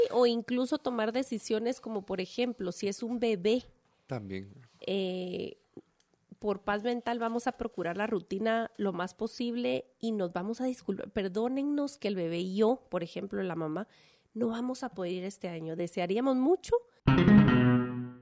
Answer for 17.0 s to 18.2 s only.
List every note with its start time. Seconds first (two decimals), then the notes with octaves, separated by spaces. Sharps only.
17.07 C3
17.17 F3
17.27 G#3
17.37 D3
17.47 B2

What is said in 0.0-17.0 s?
o incluso tomar decisiones como, por ejemplo, si es un bebé. También. Eh, por paz mental vamos a procurar la rutina lo más posible y nos vamos a disculpar. Perdónennos que el bebé y yo, por ejemplo, la mamá, no vamos a poder ir este año. Desearíamos mucho,